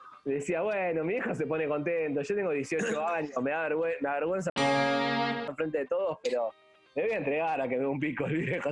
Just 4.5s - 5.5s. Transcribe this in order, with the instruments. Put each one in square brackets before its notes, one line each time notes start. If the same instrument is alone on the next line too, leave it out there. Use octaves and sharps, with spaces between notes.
[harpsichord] C#3 D6 [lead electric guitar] A#3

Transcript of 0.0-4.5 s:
Le decía, bueno, mi hijo se pone contento, yo tengo 18 años, me da vergüenza,